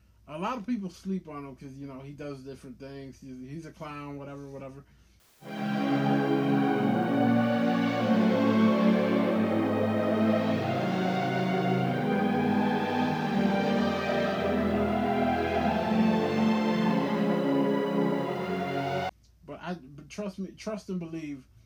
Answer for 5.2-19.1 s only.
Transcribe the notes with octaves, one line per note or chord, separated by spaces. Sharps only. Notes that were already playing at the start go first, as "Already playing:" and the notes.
C#3 E3 G#3 C#4 G5
G5
F#5
A#2 F3 A#3 C#4
D5
C#5
C#5
A2 F#3 A3 C#4 C5
C#5
D5
G#2 E3 A3 C4 D#5
E5
C3 D#3 F#3 F5
F#5
F#5
G2 D#3 G#3 B3 G5
G#5
A5
A5
F2 D3 G3 A#3 G5
D5
D#5
E5
E2 B2 G#3 B3
F5
G5
G#5
G2 D3 F3 A3 A5
C6
C6
D3 F3 G#3 C#4 B5
B5
F#2 C#3 F#3 F5
F#5